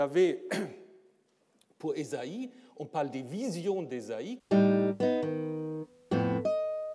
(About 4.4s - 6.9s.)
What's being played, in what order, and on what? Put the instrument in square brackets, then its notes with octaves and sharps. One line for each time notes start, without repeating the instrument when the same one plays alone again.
[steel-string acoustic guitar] A2 G3 D#4
B3 D#4
D#3
F2 A2 B3 C4
D#5